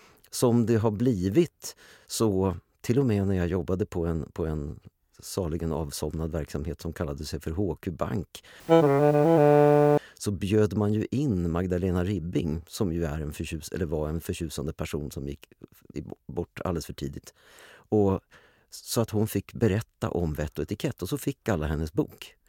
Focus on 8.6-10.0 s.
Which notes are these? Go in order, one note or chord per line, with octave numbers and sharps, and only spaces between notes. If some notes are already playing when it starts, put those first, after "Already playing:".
E3
D3
C#3
D3
D3
E3
D3